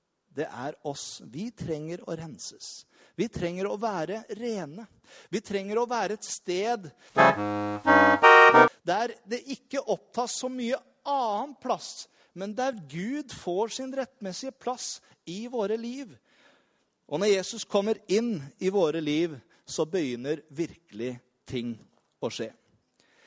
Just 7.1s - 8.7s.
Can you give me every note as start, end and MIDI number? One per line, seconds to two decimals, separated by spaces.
7.17 7.29 49
7.17 7.29 53
7.17 7.29 55
7.17 7.29 57
7.17 7.29 68
7.17 7.29 69
7.36 7.76 44
7.86 8.14 43
7.86 8.14 61
7.86 8.14 63
8.23 8.49 66
8.23 8.49 67
8.23 8.49 70
8.23 8.49 75
8.23 8.49 79
8.23 8.49 82
8.53 8.64 48
8.53 8.64 59
8.53 8.64 63
8.53 8.64 67
8.53 8.64 70